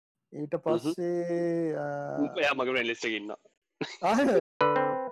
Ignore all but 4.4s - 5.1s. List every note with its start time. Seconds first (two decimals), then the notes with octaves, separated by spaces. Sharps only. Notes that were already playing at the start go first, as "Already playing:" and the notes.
4.61 D3 B4
4.76 C4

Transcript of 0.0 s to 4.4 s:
ඊට පස්සේ මගේ ලෙස්සගන්න